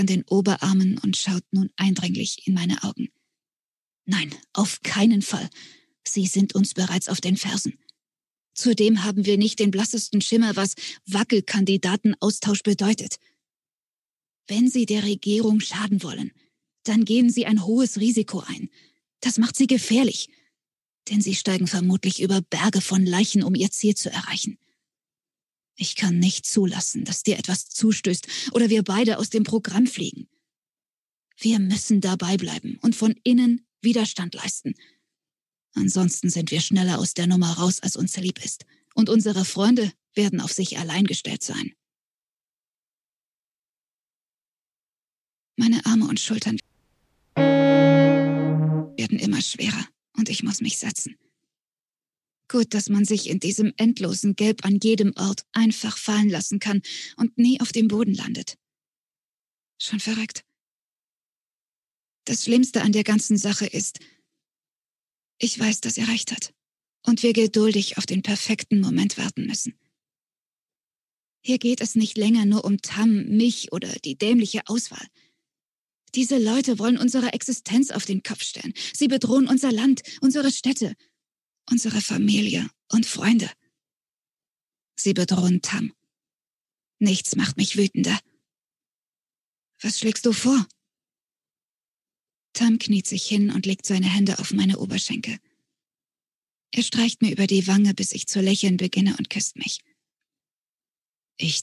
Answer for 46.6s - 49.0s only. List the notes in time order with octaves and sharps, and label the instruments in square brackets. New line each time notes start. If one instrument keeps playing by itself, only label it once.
[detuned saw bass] D#3 [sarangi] C#4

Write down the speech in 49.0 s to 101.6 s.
werden immer schwerer und ich muss mich setzen. Gut, dass man sich in diesem endlosen Gelb an jedem Ort einfach fallen lassen kann und nie auf dem Boden landet. Schon verrückt. Das Schlimmste an der ganzen Sache ist, ich weiß, dass er recht hat und wir geduldig auf den perfekten Moment warten müssen. Hier geht es nicht länger nur um Tam, mich oder die dämliche Auswahl. Diese Leute wollen unsere Existenz auf den Kopf stellen. Sie bedrohen unser Land, unsere Städte, unsere Familie und Freunde. Sie bedrohen Tam. Nichts macht mich wütender. Was schlägst du vor? Tam kniet sich hin und legt seine Hände auf meine Oberschenkel. Er streicht mir über die Wange, bis ich zu lächeln beginne und küsst mich. Ich